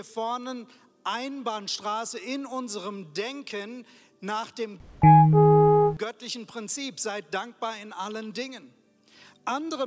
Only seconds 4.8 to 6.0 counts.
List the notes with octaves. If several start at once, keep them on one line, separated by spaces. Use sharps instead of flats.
D#3 G#5
G#4